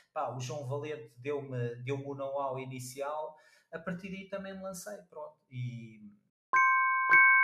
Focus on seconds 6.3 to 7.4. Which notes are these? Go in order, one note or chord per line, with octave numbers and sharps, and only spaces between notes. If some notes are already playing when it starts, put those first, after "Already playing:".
C6 G6 C#7
C6 G6 C#7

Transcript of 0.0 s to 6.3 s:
pá, o João Valente deu-me deu o know-how inicial, a partir daí também me lancei, pronto, e,